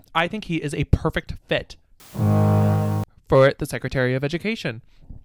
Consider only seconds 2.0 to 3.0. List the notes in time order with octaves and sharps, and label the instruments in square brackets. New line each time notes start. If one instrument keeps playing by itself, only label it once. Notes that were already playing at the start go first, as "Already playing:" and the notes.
[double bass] G#2 D#3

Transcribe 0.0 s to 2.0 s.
I think he is a perfect fit